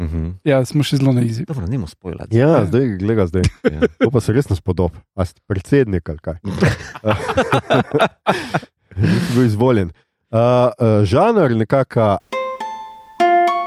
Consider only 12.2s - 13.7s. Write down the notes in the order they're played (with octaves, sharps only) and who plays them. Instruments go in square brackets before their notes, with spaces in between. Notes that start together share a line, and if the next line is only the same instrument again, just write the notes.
[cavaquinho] C5
A5
F4
C#6